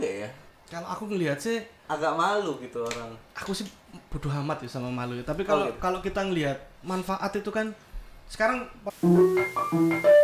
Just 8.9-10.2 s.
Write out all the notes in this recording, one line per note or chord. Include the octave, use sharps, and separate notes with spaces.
F3
F#4
C7
D6
E3
C7
D5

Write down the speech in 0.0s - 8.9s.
ya. kalau aku ngelihat sih Agak malu gitu orang. aku sih bodoh amat ya sama malu ya. Tapi kalau Oh, gitu. kalau kita ngelihat manfaat itu kan sekarang